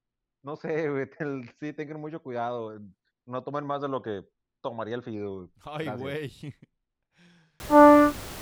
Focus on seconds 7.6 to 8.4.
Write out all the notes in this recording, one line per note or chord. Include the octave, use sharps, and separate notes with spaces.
D4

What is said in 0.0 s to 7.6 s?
no sé, güey. Sí, tengan mucho cuidado. No tomen más de lo que tomaría el Fido. güey. Ay, Gracias. güey.